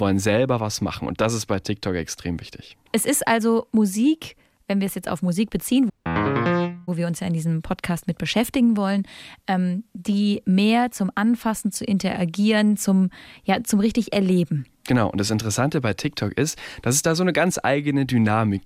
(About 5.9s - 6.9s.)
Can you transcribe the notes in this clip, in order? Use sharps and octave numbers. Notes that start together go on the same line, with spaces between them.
E2
G#2
C#3
A#2
F3